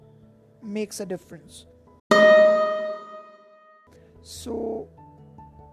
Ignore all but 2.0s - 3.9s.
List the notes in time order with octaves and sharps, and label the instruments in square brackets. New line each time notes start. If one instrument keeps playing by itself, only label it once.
[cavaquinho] D#5